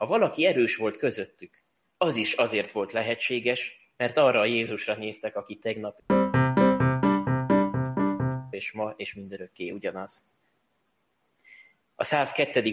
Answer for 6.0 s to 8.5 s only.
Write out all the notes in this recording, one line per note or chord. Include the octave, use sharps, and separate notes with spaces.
G3 C4
C3
G3 C4
C3
G3 D4
C3
G3 D4
C3
G3 D4
C3